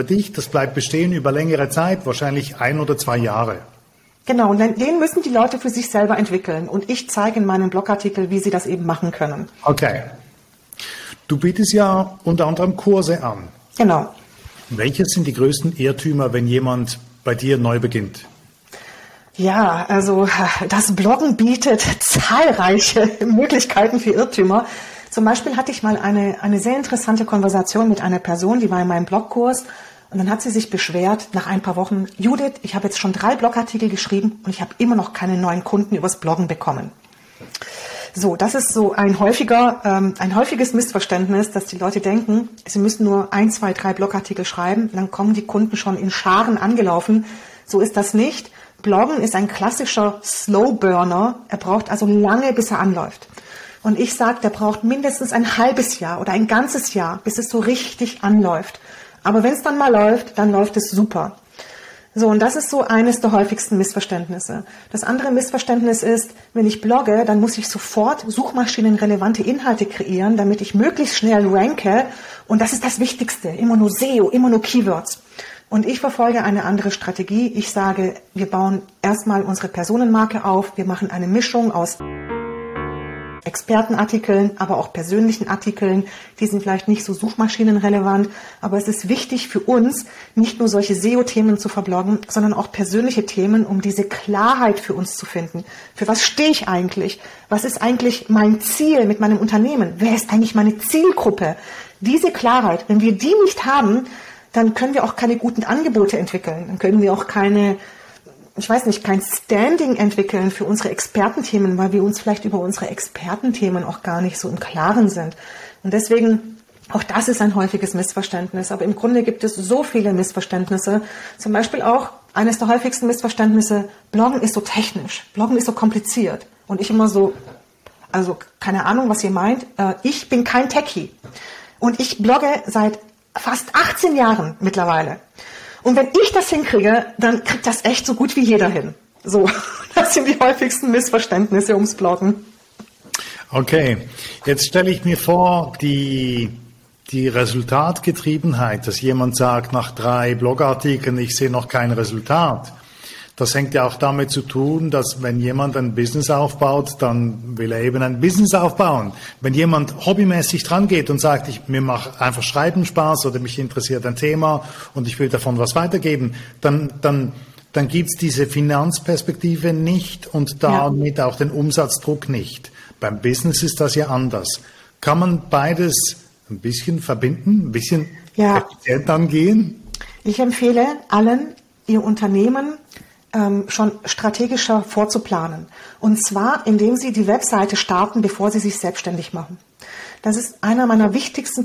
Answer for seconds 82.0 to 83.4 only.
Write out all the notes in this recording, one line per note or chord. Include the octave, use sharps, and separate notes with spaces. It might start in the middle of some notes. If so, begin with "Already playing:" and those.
Already playing: D2
A#3
D2